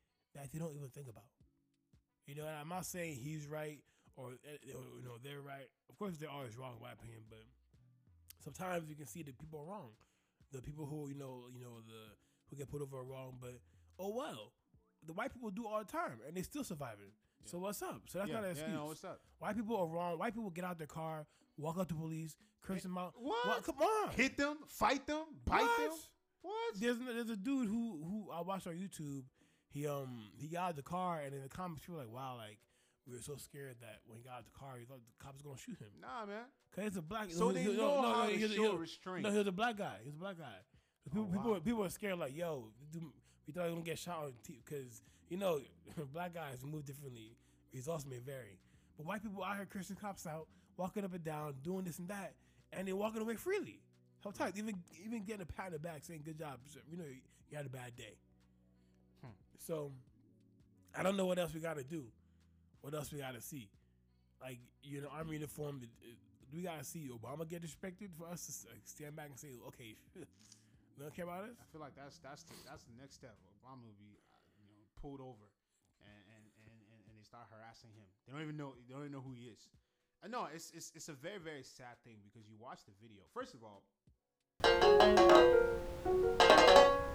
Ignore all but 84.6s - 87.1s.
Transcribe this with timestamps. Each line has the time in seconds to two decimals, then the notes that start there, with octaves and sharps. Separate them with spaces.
84.64 F3 A#4
84.82 F#3 G#4
85.00 G#3 F#4
85.17 F#3 F4
85.29 D#3
85.35 F3 B4
85.53 A#4
86.05 F#4
86.23 A#4
86.40 F3 A#4
86.50 D#3
86.58 F3 B4
86.68 F#3
86.76 C#4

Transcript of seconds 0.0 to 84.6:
that they don't even think about. You know, and I'm not saying he's right or, eh, you know they're right. Of course, they're always wrong in my opinion, but sometimes you can see that people are wrong. The people who you know, you know, the who get put over are wrong, but oh well, the white people do all the time, and they still surviving. So what's up? So that's yeah, not an yeah, excuse. no, what's up? White people are wrong. White people get out their car, walk up to police, curse them out. What? Come on. Hit them, fight them, bite What? them. What? There's there's a dude who who I watched on YouTube. He um he got out of the car and in the comments people were like, wow, like we were so scared that when he got out the car, he thought the cops was gonna shoot him. Nah, man. Cause it's a black. So he- they he- know how he to was- he show was- restraint. No, he was a black guy. He was a black guy. People, Oh, people, wow. were- people were scared, like, yo, we thought he was gonna get shot on because you know, black guys move differently. Results may vary, but white people out here cursing cops out, walking up and down, doing this and that, and they're walking away freely. How tight? even even getting a pat on the back, saying "Good job," sir. you know, you had a bad day. So, I don't know what else we got to do. What else we got to see? Like, you know, army uniform. We got to see Obama get disrespected for us to stand back and say, "Okay, don't care about us." I feel like that's that's the, that's the next step. Obama will be, uh, you know, pulled over, and and, and and and they start harassing him. They don't even know. They don't even know who he is. I know it's it's it's a very very sad thing because you watch the video. First of all,